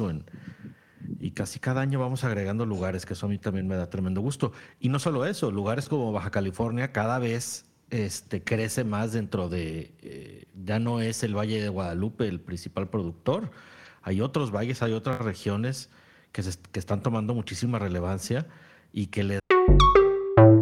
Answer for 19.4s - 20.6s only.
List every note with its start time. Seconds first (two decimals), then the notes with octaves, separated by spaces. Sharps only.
19.50 F#4
19.68 G1
19.80 C#6
19.95 G4
20.37 A2